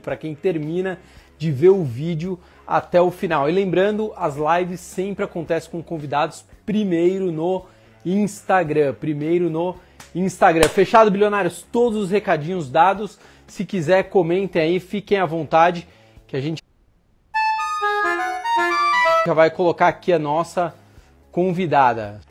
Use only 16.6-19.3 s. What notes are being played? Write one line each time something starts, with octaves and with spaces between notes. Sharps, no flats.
A5
D#6
G#4
F4
F#5
A#5
F4
D6
B5
E5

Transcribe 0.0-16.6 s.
para quem termina de ver o vídeo até o final. E lembrando, as lives sempre acontecem com convidados primeiro no Instagram, primeiro no Instagram. Fechado, bilionários, todos os recadinhos dados. Se quiser, comentem aí, fiquem à vontade, que a gente